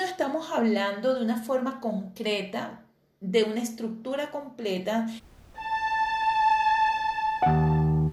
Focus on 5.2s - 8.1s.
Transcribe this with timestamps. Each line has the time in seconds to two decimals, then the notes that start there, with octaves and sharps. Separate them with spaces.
5.59 A5
7.42 D#2 F#5